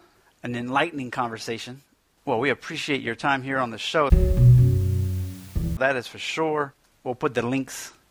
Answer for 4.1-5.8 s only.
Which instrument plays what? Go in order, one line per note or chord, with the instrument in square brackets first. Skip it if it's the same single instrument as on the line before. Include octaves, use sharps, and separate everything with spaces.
[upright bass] F#3
B2
F#2
E2